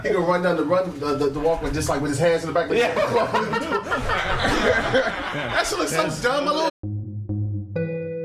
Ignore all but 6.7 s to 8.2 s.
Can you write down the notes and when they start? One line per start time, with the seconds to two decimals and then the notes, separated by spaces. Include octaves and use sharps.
6.83 G#2
7.03 A#2
7.07 G#2
7.29 G#2
7.53 G2
7.76 E3 B4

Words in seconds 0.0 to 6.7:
He gonna run down the run the, the, the walkway just like with his hands in the back. Of the that shit looks so dumb. My little